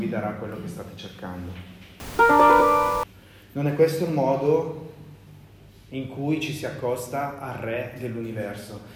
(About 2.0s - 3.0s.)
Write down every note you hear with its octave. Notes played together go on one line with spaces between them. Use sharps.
A#4
D4
D5
B4
D5